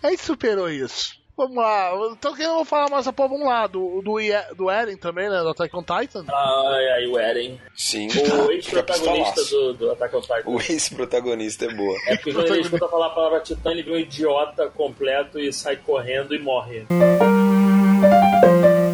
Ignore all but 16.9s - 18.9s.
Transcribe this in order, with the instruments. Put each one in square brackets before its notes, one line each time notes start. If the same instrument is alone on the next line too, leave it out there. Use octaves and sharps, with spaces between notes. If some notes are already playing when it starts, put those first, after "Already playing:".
Already playing: [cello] F3
[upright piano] D5
[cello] G3 [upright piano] A#4
[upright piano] D5
F5
G5
F5
[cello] F3 [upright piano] C5
[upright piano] D5